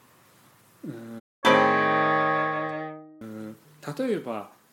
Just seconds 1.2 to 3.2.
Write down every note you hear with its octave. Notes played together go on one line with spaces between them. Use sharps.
A2 D#3 C4 G#4 C5 C#5 B5 D6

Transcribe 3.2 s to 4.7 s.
ん例えば